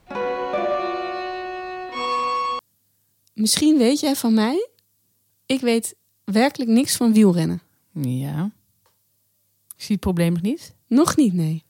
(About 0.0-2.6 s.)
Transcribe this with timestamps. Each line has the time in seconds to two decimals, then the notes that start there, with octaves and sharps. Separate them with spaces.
0.10 C#4 F#4 B4
0.53 F4 D5
1.91 B3 C#6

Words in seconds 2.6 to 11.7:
Misschien weet jij van mij. Ik weet werkelijk niks van wielrennen. Ja. Ik zie het probleem nog niet. Nog niet, nee.